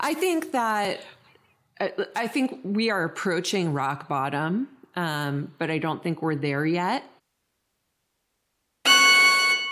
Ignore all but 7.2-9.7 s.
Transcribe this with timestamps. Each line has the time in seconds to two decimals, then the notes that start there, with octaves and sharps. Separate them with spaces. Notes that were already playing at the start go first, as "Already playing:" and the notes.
8.86 C#6 F#6